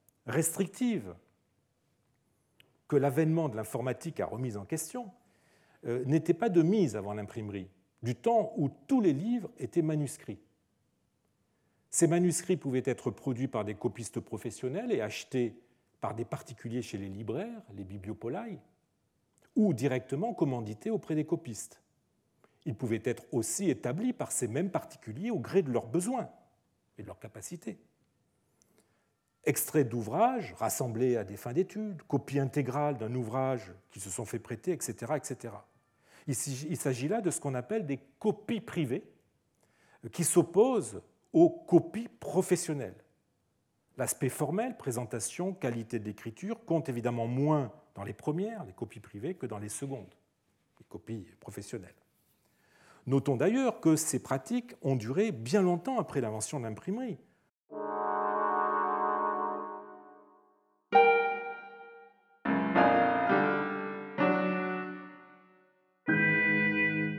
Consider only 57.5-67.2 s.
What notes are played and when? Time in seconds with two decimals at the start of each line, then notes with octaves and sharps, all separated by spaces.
57.72 D3 G#3 D#4 F#4
60.92 A#4 G5
62.45 C#2 F#2
62.75 A#1 F2 D#4 D5 F5 G#5
63.27 D3 G3 F6
64.18 F#3 D4 F#4
66.08 G#2 D#3 B4 G6